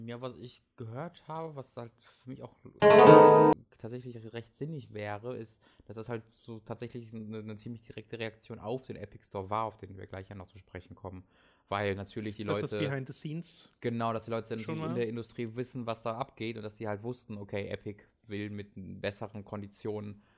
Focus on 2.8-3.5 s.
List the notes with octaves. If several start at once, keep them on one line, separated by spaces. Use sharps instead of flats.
G#3
A3
B3
D#3